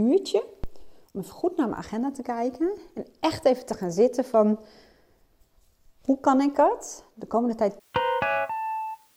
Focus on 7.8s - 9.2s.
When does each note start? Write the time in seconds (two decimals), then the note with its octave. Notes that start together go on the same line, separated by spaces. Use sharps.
7.96 B4 C5 A#5
8.22 C#5 E5 G#5 D6 F#6
8.49 A5